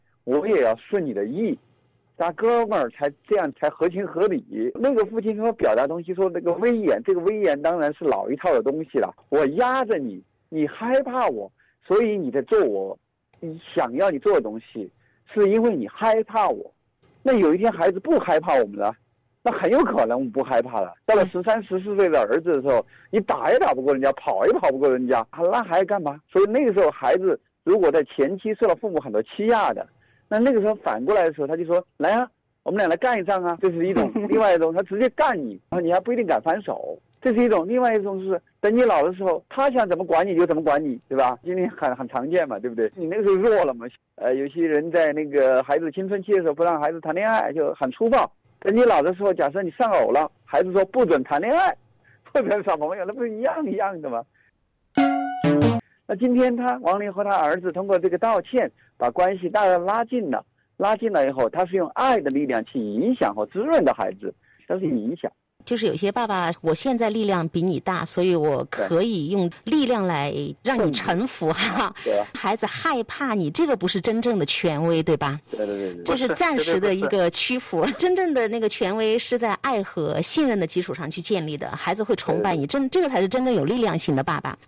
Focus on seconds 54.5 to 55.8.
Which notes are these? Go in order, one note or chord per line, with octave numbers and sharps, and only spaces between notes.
C#4 F5 F#5
D3 E3
A2 A#3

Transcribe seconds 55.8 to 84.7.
那今天他王林和他儿子通过这个道歉，把关系大大拉近了。拉进来以后，他是用爱的力量去影响和滋润的孩子，他是影响。就是有些爸爸，我现在力量比你大，所以我可以用力量来让你臣服哈。对。孩子害怕你，这个不是真正的权威，对吧？对对对。这是暂时的一个屈服，真正的那个权威是在爱和信任的基础上去建立的。孩子会崇拜你，真这个才是真正有力量型的爸爸。